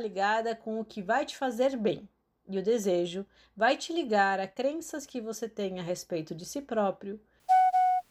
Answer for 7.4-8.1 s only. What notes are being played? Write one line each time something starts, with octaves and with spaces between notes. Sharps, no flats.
F#5
F#5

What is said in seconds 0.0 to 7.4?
ligada com o que vai te fazer bem, e o desejo vai te ligar a crenças que você tem a respeito de si próprio,